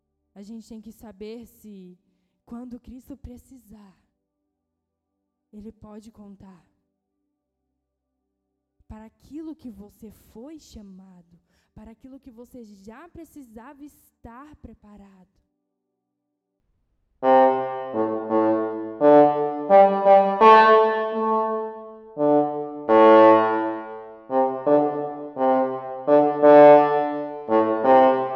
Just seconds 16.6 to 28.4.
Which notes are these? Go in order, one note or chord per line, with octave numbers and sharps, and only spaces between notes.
C3
A2
A2
D3
G3
G3
A3
A3
D3
A2
C3
D3
C3
D3
D3
A2
C3